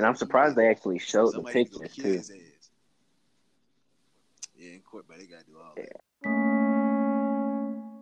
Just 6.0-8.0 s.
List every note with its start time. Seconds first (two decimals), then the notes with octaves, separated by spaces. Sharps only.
6.24 A3 A#3 C#4 B6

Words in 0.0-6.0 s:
and I'm surprised they actually showed the Somebody need to go pictures too. his ass. Yeah, in court, but they gotta do all that.